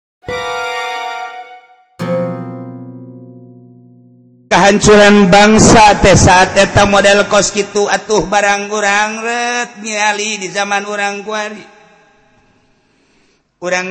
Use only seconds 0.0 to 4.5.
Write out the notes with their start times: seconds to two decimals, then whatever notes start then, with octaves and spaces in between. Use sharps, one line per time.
0.29 A#4 B4 F5 F#5 G#5 D6 A#6
1.99 B2 F3 F#3 A#3 C4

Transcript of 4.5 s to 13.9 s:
kehancuran bangsa teh saat eta model kos gitu atuh barang urang ret nyali di zaman urang kuari. urang